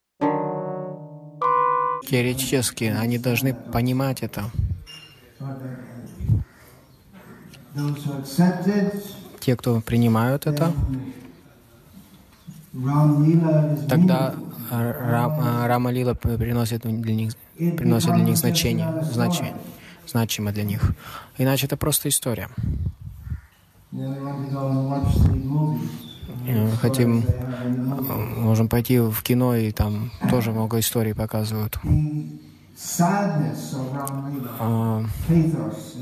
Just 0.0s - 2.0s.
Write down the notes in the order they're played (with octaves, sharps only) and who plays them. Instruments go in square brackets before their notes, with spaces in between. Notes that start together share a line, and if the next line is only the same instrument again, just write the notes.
[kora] D3 D#3 [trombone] F#3
[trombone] B4 [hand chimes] C6 D6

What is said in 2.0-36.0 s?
теоретически, они должны понимать это. Те, кто принимают это, тогда Рам- Рама Лила приносит для них, приносит для них значение, значение, значимо для них. Иначе это просто история. Э, Хотим, э, можем пойти в кино, и там тоже много историй показывают. А,